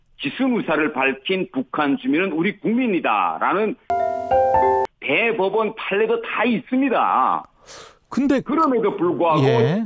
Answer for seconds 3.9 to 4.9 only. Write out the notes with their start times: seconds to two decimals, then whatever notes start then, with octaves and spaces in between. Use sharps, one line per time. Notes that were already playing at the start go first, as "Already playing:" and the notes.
Already playing: G4 F5 B5
4.00 E5
4.31 C5 G5
4.54 A5
4.62 G4